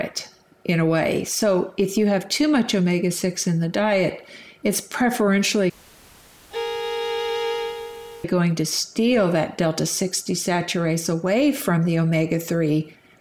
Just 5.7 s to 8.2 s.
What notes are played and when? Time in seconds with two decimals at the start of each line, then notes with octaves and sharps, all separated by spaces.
6.53 G#4 A#4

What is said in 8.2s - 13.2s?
going to steal that delta 6 desaturase away from the omega 3